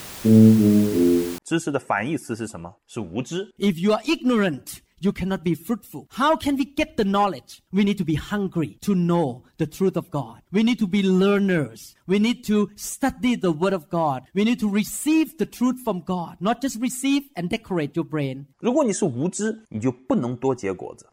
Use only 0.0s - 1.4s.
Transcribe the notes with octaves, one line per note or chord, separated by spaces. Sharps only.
A2
G#2
F2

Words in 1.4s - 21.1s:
知识的反义词是什么？是无知。If you are ignorant, you cannot be fruitful. How can we get the knowledge? We need to be hungry to know the truth of God. We need to be learners. We need to study the word of God. We need to receive the truth from God, not just receive and decorate your brain. 如果你是无知，你就不能多结果子。